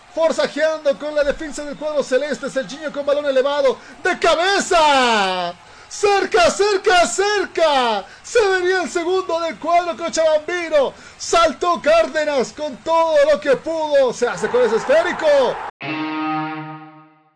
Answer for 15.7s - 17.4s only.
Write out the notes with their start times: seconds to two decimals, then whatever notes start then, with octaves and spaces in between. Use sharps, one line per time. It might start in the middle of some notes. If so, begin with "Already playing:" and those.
15.83 C#3
15.88 D#3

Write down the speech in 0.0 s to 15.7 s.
Forzajeando con la defensa del cuadro celeste. Serginho con balón elevado. ¡De cabeza! Cerca, cerca, cerca. Se venía el segundo del cuadro Cochabambino. Saltó Cárdenas con todo lo que pudo. Se hace con ese esférico.